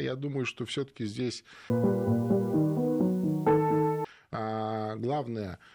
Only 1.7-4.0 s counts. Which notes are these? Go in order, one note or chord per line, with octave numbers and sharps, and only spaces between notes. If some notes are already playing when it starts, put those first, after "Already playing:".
Already playing: A#2 B4
G3
A#2
G3
D#3
B3
F#3
D#3
D#3 A4
D#3